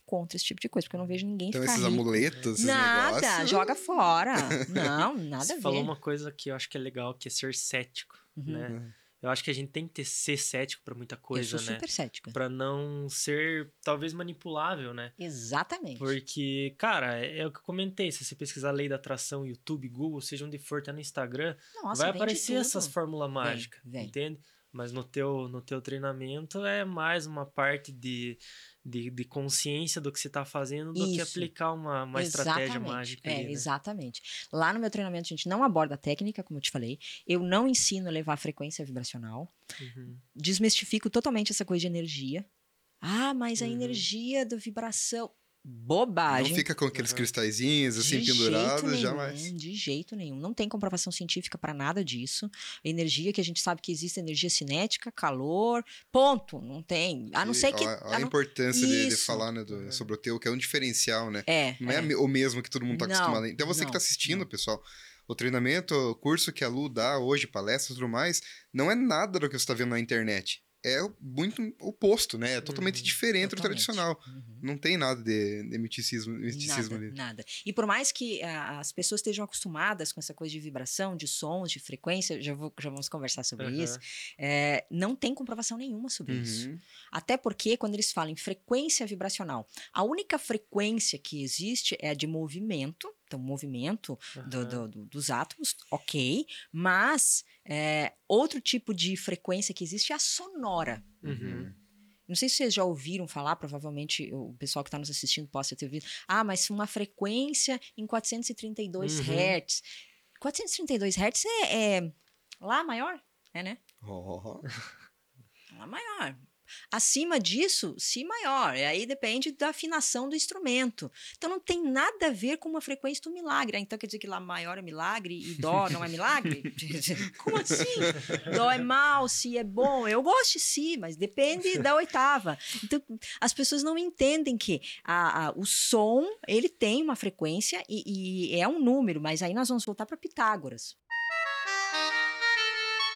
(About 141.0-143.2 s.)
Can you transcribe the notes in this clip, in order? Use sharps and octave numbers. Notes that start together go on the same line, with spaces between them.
A#5
E5
C#5
G4
D#4
A#4
A#4
A4
A4
C#6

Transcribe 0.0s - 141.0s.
contra esse tipo de coisa, porque eu não vejo ninguém Então ficar esses rico. amuletos, esses Nada, negócios... joga fora. Não, nada a Você ver. falou uma coisa que eu acho que é legal, que é ser cético, Uhum. né? Eu acho que a gente tem que ter, ser cético pra muita eu coisa, sou né? super cética. Pra não ser, talvez, manipulável, né? Exatamente. Porque, cara, é, o que eu comentei. Se você pesquisar lei da atração, YouTube, Google, seja onde for, até no Instagram, Nossa, vai aparecer essas fórmulas mágicas, entende? Mas no teu, no teu treinamento é mais uma parte de, de, de consciência do que você está fazendo do que Isso. aplicar uma, uma estratégia mágica. É, ali, né? exatamente. Lá no meu treinamento, a gente não aborda a técnica, como eu te falei. Eu não ensino a levar a frequência vibracional. Uhum. Desmistifico totalmente essa coisa de energia. Ah, mas a Uhum. energia da vibração. Bobagem. Não fica com aqueles cristalzinhos assim De pendurados, nenhum, jamais. De jeito nenhum. Não tem comprovação científica para nada disso. Energia que a gente sabe que existe energia cinética, calor, ponto. Não tem. A não E ser que. a a não- importância de, de Isso. falar né, do- sobre o teu, que é um diferencial, né? É. Não é, é. o mesmo que todo mundo tá Não, acostumado. Então você que não, tá assistindo, não. pessoal, o treinamento, o curso que a Lu dá hoje, palestras e tudo mais, não é nada do que você tá vendo na internet. É muito oposto, né? É totalmente Uhum, diferente do totalmente. tradicional. Uhum. Não tem nada de, de misticismo, misticismo Nada, ali. nada. E por mais que ah, as pessoas estejam acostumadas com essa coisa de vibração, de sons, de frequência, já, vou, já vamos conversar sobre Aham. isso, é, não tem comprovação nenhuma sobre isso. Uhum. Até porque, quando eles falam em frequência vibracional, a única frequência que existe é a de movimento, então, movimento do- Aham. do- do- dos átomos, ok, mas é, outro tipo de frequência que existe é a sonora. Uhum. Não sei se vocês já ouviram falar, provavelmente o pessoal que está nos assistindo possa ter ouvido. Ah, mas uma frequência em 432 Uhum. Hz. 432 Hz é, é lá maior? É, né? Ó, Lá maior. Acima disso, Si maior. E aí depende da afinação do instrumento. Então não tem nada a ver com uma frequência do milagre. Ah, Então quer dizer que lá maior é milagre e Dó não é milagre? Como assim? Dó é mal, Si é bom. Eu gosto de Si, mas depende da oitava. Então as pessoas não entendem que a- a- o som ele tem uma frequência e, e é um número, mas aí nós vamos voltar para Pitágoras.